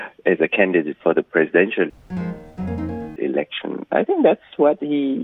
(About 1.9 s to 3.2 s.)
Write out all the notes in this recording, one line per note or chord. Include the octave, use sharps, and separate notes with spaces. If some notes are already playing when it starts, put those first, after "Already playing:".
F#3
D#2 D#3 F3 G#3
F2 C#3 F#3
A#3 C#4
C4 D#4
A#3 C#4
D#3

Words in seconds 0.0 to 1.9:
as a candidate for the presidential